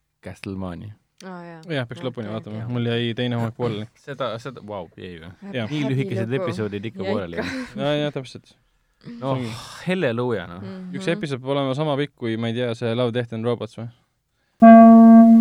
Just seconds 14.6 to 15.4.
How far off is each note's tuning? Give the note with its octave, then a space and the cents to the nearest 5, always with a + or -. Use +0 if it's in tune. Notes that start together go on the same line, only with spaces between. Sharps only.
A#3 -45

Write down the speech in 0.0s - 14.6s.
Castlevania. jaa. jah, peaks lõpuni Okei. vaatama, mul jäi teine hooaeg pooleli. seda, seda, vau, jäi või? Jah. nii lühikesed episoodid ikka pooleli jäänud. ja, ja täpselt. noh, halleluuja noh, Mhm. üks episood peab olema sama pikk kui, ma ei tea, see Love, Death and Robots või?